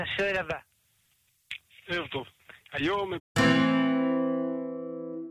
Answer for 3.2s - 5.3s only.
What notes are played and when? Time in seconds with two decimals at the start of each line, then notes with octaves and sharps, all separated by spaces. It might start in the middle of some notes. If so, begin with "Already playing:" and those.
3.36 E3 C4